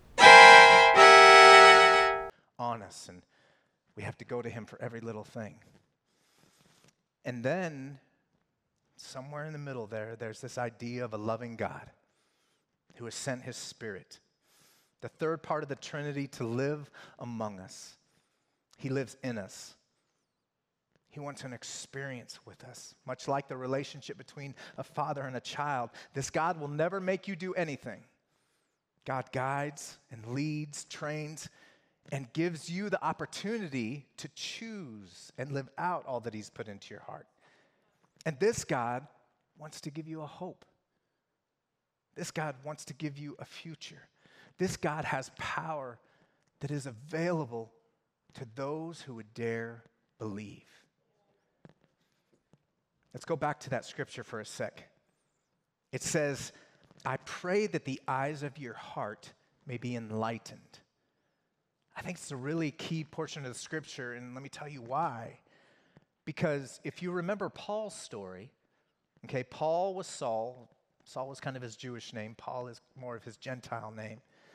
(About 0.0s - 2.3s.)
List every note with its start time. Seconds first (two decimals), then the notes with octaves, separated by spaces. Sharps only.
0.19 A#4 C5 E5 G5 G#5 B5
0.94 G4 A#4 E5 F#5 G#5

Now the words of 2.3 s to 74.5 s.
on us and we have to go to him for every little thing. And then somewhere in the middle there, there's this idea of a loving God who has sent his spirit, the third part of the Trinity, to live among us. He lives in us. He wants an experience with us, much like the relationship between a father and a child. This God will never make you do anything. God guides and leads, trains, and gives you the opportunity to choose and live out all that He's put into your heart. And this God wants to give you a hope. This God wants to give you a future. This God has power that is available to those who would dare believe. Let's go back to that scripture for a sec. It says, I pray that the eyes of your heart may be enlightened. I think it's a really key portion of the scripture, and let me tell you why. Because if you remember Paul's story, okay, Paul was Saul. Saul was kind of his Jewish name, Paul is more of his Gentile name.